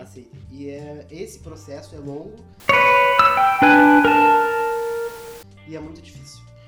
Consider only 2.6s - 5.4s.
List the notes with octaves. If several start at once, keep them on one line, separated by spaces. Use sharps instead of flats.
B4 C#5
E6
G5
D4 B4 G#5
A#4 A5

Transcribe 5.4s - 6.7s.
e é muito difícil.